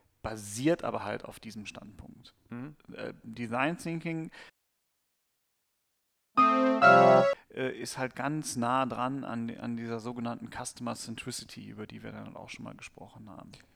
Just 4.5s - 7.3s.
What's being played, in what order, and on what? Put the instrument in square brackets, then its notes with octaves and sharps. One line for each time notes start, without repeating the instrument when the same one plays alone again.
[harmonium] A3 [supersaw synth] C4 [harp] D#6
[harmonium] C3 F3 G3 [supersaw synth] C#5 E5 [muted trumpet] F5 [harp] E6 F6